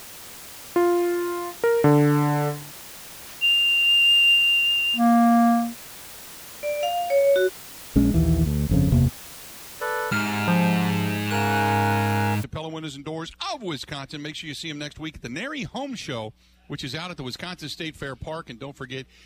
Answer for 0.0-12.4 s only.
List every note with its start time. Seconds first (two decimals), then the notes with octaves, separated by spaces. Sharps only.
0.76 F4
1.64 A#4
1.84 D3
3.42 F7
4.97 A#3
6.63 D5
6.83 F5
7.10 C#5
7.36 F#4
7.96 A#1 G#3 C#4
8.14 A#1 D#2 E3
8.46 D2
8.69 G1 F2 C#3
8.91 F#1 E2 C3 A#3
9.81 A4 B4 D5
10.12 G#2 C3 F6
10.48 F3
11.31 C#3 A#4 G#5 F#6